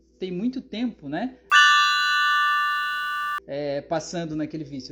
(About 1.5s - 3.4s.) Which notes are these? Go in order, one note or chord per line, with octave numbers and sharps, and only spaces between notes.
D6 F#6 G6 A6 F7 F#7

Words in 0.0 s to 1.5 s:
tem muito tempo, né?